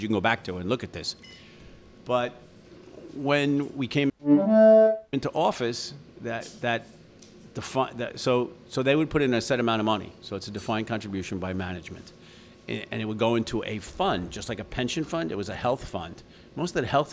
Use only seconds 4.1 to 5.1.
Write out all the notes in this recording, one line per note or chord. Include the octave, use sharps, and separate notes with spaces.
D3
G3
A3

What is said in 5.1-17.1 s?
into office, that, that defi- that, so, so they would put in a set amount of money. So it's a defined contribution by management. And it would go into a fund, just like a pension fund. It was a health fund. Most of the health